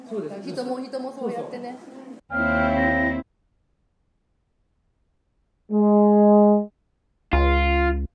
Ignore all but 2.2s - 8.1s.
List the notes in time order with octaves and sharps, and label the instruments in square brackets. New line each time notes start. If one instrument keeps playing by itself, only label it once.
[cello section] D#2 C4 E4 [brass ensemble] C#5 F5 G5 [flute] F6
[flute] A#6
[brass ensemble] G#3
[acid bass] C#2 [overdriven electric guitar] F4